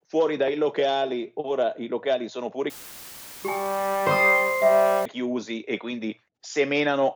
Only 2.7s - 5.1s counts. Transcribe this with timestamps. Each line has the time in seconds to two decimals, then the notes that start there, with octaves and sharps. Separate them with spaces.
3.45 G3 G4 G#5
4.06 C5 C6 D#6
4.62 G3 E5